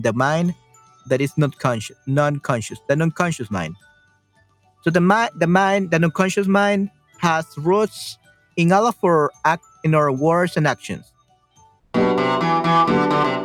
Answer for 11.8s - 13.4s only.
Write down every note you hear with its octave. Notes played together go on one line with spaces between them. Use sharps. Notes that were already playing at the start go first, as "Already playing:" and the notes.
B2 F#3 B3 D4 G4
C3
E3
E3
D3 F#3 B3 D4 G4
D3
C3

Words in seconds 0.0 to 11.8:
the mind that is not conscious, non-conscious, the non-conscious mind. So the mind, the mind, the unconscious mind has roots in all of our act, in our words and actions.